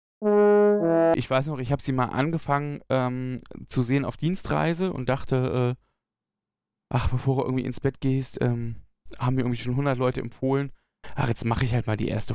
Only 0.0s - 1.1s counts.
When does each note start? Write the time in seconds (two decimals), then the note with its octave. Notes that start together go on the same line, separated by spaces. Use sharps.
0.24 G#3
0.81 E3